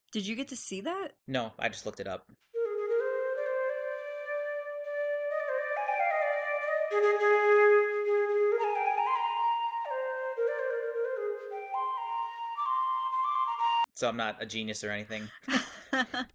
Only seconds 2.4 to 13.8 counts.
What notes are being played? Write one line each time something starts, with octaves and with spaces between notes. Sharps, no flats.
A#4
G#4
G#4
A#4
C5
D5
C5
D5
D5
D#5
D5
C5
D5
G#5
G5
F5
D#5
D5
D5
D#5
G#4
G#4
G#4
G#4
G#4
A#4
A#5
G#5
G5
G#5
A#5
C6
A#5
D5
C5
A#4
D5
C5
A#4
A#4
A#4
C5
G#4
G5
C6
A#5
D6
C6
C6
D6
C6
A#5
A#5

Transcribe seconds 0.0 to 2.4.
Did you get to see that? No, I just looked it up.